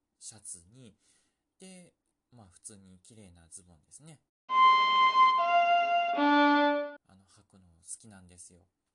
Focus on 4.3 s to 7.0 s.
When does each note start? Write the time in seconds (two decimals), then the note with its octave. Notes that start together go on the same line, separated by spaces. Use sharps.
4.52 C6
5.40 F5
6.16 D4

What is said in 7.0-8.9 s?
あの、履くの好きなんですよ。